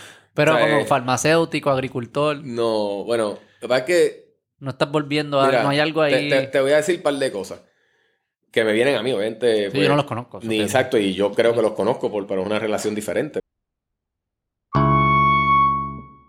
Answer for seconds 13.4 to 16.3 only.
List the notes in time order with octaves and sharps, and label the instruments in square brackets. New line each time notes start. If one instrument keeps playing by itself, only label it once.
[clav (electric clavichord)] C#2 E4 [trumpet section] C#6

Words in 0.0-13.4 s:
Pero o sea, como eh, farmacéutico, agricultor, No, bueno, lo que pasa es que. no estás volviendo a... mira, no hay algo ahí... Te, te voy a decir un par de cosas que me vienen a mí, obviamente. Sí, pues, yo no los conozco. Ni exacto, y yo creo que los conozco, por, pero es una relación diferente.